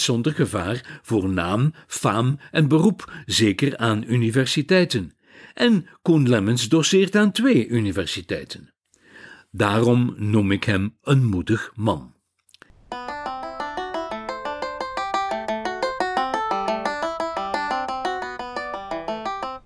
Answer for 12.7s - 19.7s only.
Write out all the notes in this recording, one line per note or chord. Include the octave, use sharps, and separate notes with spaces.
B3
D4
C4
E4
D4
F#4
E4
A3
C5
D4
C5
C5
G4
G4
A3
A3
F#4
C5
F#4
C4
A4
G3
A3
D4
E4
E4
G3
D4
C4
C4
F#4
B3
B3
D5
G3
E3
A3
G4
C4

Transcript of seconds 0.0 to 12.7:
zonder gevaar voor naam, faam en beroep, zeker aan universiteiten. En Koen Lemmens doseert aan twee universiteiten. Daarom noem ik hem een moedig man.